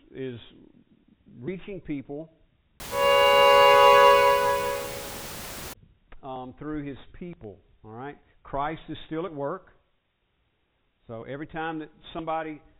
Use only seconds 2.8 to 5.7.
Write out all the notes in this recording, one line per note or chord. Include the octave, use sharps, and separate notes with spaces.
G#4 B4 C#5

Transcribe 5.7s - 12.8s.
um, through his people. All right? Christ is still at work. So every time that somebody